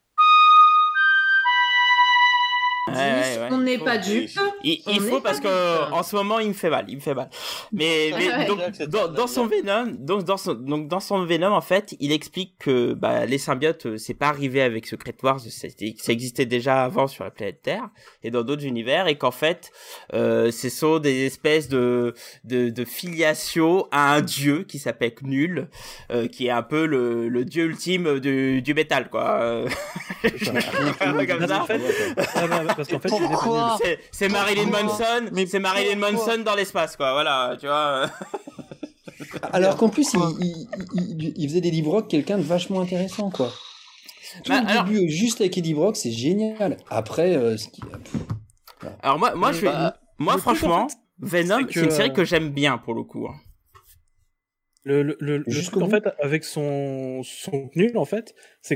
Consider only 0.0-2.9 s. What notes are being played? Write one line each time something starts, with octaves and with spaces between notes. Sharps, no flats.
D#6
G6
B5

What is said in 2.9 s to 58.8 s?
Ouais, ouais, ouais. On n'est Faut- pas dupe. Il, il faut parce pas que dupe. en ce moment il me fait mal, il me fait mal. Mais, mais Ouais. donc dans, son Venom, donc dans son donc dans son Venom en fait, il explique que bah les symbiotes euh, c'est pas arrivé avec Secret Wars, c'était- ça existait déjà avant sur la planète Terre et dans d'autres univers et qu'en fait euh, ce sont des espèces de de, de filiation à un dieu qui s'appelle Knull, euh, qui est un peu le, le dieu ultime du, du métal quoi. Comme ça. Fait, C'est- Marilyn Manson, Mais c'est Marilyn Manson dans l'espace, quoi. Voilà, tu vois. Alors qu'en plus, il, il, il, il faisait des livres rock quelqu'un de vachement intéressant, quoi. Tout Bah, le alors- début, juste avec Eddie Brock, c'est génial. Après, euh, ce qui... Alors moi, moi, Mais je vais, bah, moi, franchement, en fait, Venom, c'est une série euh, que j'aime bien pour le coup. Le, le, le, le Jusqu'au truc, en fait, avec son, son nul, en fait, c'est